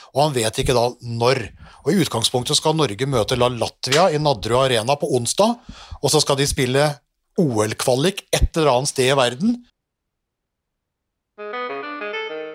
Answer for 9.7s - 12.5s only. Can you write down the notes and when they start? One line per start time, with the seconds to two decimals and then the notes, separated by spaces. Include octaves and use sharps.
11.38 G#3
11.53 B3
11.69 C#3
11.82 D4
12.01 G#3
12.13 A4
12.29 D#3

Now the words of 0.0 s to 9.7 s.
og han vet ikke da når. Og I utgangspunktet skal Norge møte La Latvia i Nadderud Arena på onsdag, og så skal de spille OL-kvalik et eller annet sted i verden